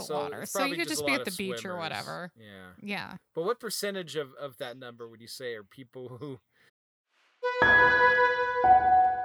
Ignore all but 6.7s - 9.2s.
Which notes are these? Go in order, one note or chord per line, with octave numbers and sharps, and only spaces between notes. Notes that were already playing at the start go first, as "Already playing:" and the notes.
B4
G#6
F#5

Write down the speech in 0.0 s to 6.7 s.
So, water. so you could just a be at the beach or whatever. Yeah. Yeah. But what percentage of, of that number would you say are people who